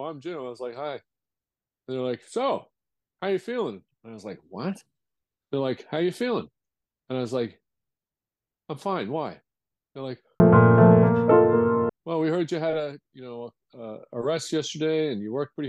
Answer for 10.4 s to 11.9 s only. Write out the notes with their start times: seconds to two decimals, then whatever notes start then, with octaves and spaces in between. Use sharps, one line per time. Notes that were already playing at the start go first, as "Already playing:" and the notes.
Already playing: A#2 F3 A3
10.52 A#2
10.78 F3 A3
11.03 A#3
11.28 F4 A4 D#5
11.53 A#3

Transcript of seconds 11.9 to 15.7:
well, we heard you had a, you know, uh, arrest yesterday and you worked pretty